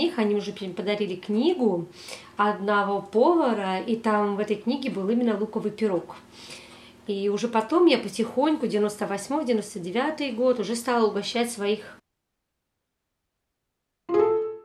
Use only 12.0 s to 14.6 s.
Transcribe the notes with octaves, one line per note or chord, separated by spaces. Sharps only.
F4
G#4
A4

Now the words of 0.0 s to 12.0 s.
них, они уже подарили книгу одного повара, и там в этой книге был именно луковый пирог. И уже потом я потихоньку, 98-99 год, уже стала угощать своих